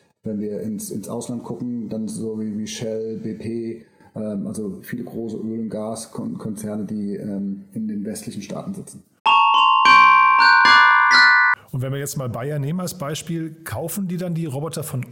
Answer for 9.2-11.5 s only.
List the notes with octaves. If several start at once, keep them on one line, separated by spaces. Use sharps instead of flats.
A5 A#5 C#6 F7
C6 F7
C6 C#6 G6 D7
A#5 F#6 G6
B5 D6 F#6 G#6 A6 C7
F6 F#6 A6 B6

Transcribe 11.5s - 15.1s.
Und wenn wir jetzt mal Bayer nehmen als Beispiel, kaufen die dann die Roboter von